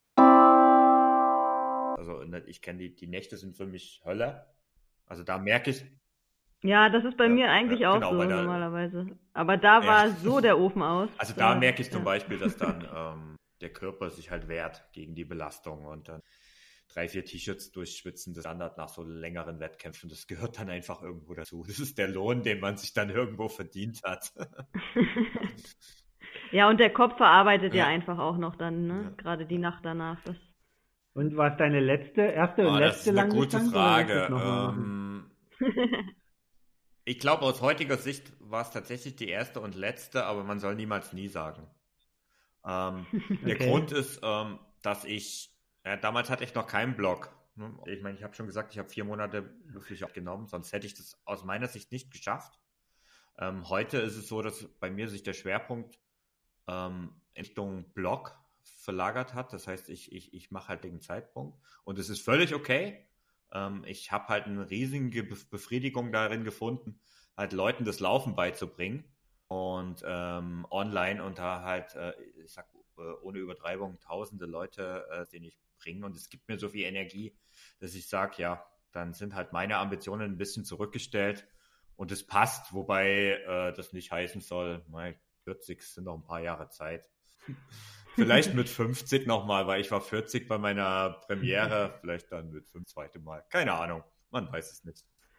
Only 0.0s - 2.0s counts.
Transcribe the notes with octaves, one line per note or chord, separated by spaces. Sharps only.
C4 E4 D5